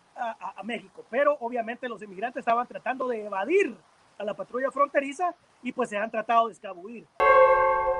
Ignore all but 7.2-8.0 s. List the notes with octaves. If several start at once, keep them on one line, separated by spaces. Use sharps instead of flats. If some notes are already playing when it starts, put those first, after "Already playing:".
Already playing: F#4 A4 C5 C#5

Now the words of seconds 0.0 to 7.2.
a, a México. Pero obviamente los inmigrantes estaban tratando de evadir a la patrulla fronteriza y pues se han tratado de escabullir.